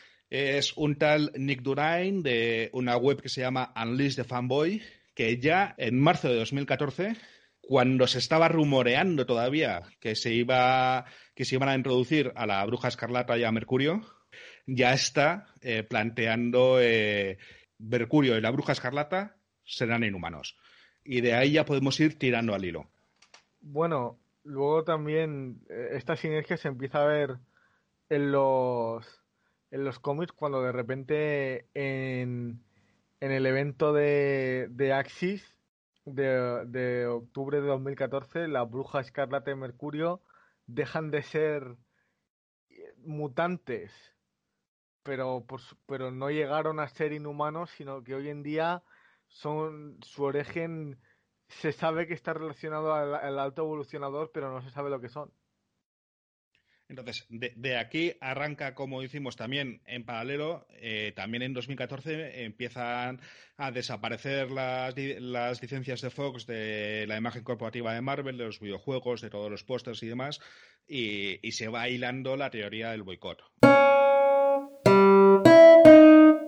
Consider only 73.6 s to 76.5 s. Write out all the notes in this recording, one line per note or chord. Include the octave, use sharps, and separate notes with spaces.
C#4
G3
E4
D#4